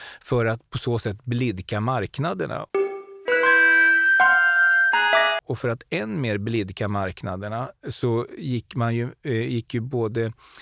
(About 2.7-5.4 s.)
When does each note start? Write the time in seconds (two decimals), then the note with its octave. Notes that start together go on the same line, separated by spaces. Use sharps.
2.75 G4
3.28 E4 B4 F#6
3.43 C6 G6 G#6
4.20 F5 F#5 C6 F6
4.93 G#4 A#5 F#6
5.13 E5 D6 A#6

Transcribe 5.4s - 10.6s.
Och för att än mer blidka marknaderna så gick, man ju, eh, gick ju både